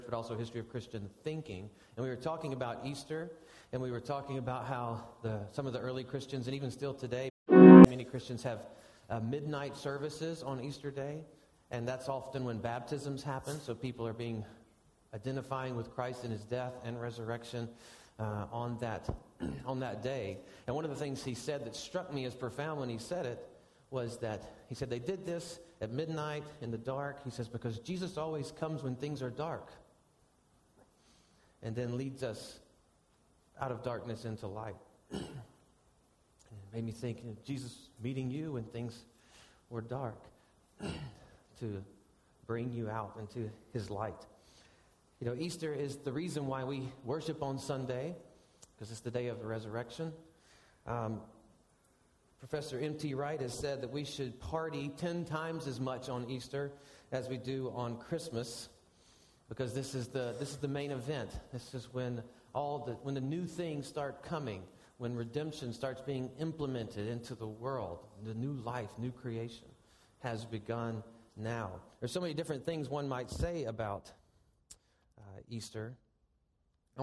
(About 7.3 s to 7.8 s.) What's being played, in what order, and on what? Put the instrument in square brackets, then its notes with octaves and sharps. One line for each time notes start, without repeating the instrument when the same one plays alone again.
[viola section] D#3 F#3 C4 F#4